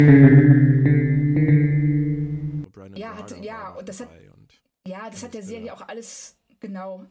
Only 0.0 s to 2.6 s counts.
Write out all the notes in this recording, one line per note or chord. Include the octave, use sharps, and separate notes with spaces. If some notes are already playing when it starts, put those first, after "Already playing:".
Already playing: D3
C#3
C3
D3
D#3
D3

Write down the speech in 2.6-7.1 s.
Brandon ja, hatte, ja, und das hat, und ja, das hat der Serie auch alles genau.